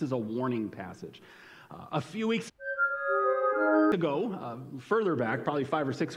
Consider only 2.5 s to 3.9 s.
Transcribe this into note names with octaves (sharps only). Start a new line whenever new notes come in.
C#5 G6
C#5 F6
C#5 D#6
G4
C5
G#4
D#4 F6
G#4 G6